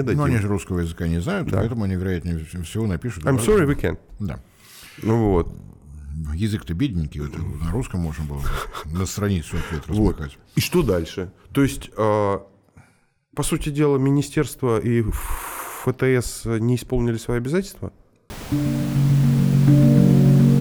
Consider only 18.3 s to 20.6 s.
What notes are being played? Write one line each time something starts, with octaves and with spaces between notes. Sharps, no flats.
C#3 D4
A#3
F#3
C#3
C#3
A#3
F#3
C#3
C#3 D4
A#3
F#3
C#3
C#3
A#3